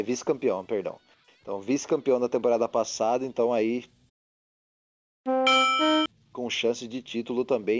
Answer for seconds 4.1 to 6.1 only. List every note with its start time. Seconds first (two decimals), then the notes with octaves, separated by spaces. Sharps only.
5.27 C4
5.47 E6 D7 G7
5.80 D#4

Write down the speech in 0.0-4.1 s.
vice-campeão, perdão. Então, vice-campeão da temporada passada, então aí